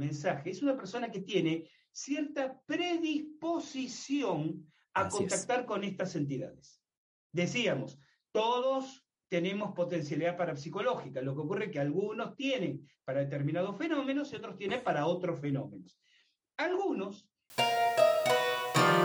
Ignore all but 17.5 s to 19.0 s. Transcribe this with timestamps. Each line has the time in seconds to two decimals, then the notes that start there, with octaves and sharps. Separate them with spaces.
17.58 A#4 F5
17.97 D#5 E5
18.26 F#4 B4
18.75 D#3 F3 G3 D5